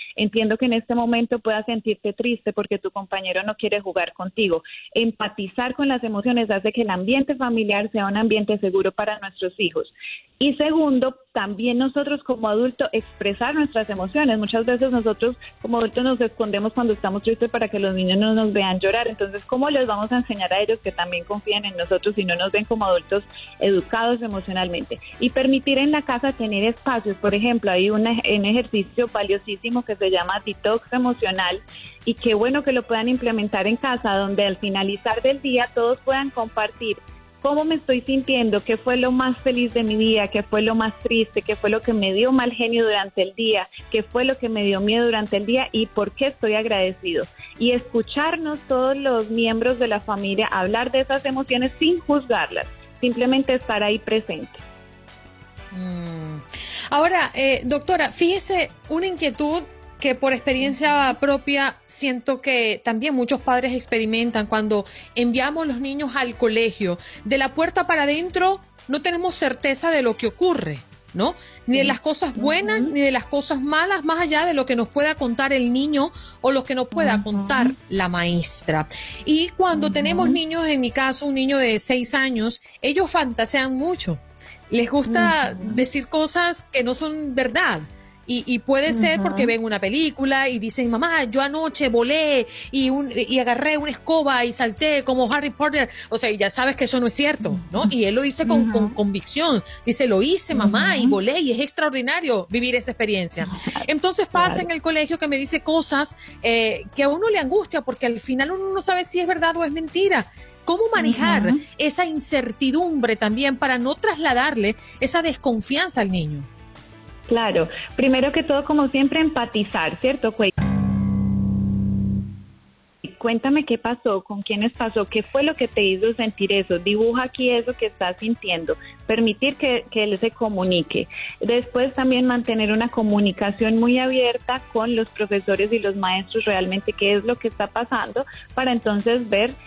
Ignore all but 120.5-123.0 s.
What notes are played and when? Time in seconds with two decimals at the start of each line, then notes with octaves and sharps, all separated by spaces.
120.57 G1 C2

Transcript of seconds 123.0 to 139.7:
Cuéntame qué pasó, con quiénes pasó, qué fue lo que te hizo sentir eso, dibuja aquí eso que estás sintiendo, permitir que, que él se comunique. Después también mantener una comunicación muy abierta con los profesores y los maestros realmente qué es lo que está pasando para entonces ver